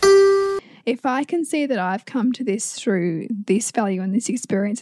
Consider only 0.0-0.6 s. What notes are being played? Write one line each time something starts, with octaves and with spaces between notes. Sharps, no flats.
G4